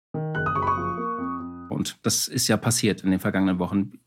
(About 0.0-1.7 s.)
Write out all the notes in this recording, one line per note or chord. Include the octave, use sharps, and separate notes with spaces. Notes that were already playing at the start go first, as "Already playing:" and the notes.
D#3
F#1 F#6
D#6
F#1 C#6
B5
C#6
F3
A#3
F2
F2